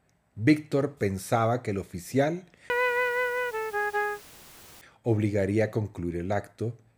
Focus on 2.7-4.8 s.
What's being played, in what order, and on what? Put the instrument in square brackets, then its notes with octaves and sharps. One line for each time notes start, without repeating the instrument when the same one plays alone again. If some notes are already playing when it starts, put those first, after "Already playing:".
Already playing: [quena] B4
A4
G#4
G#4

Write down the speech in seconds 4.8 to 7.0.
obligaría a concluir el acto